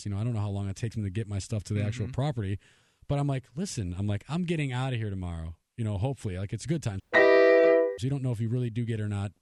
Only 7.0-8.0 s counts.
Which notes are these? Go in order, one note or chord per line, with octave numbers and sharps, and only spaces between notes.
E4 G4 B4 D#5 A#6 B6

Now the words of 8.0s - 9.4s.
So you don't know if you really do get it or not.